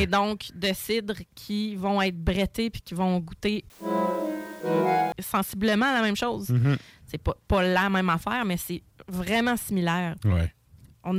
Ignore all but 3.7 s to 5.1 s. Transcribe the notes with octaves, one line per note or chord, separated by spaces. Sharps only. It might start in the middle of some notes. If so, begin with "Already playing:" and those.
F3 F#3 G#3 E4
D#4
E3 F#3 G#3 F#4 A#4 B4
F5 F#5 G#5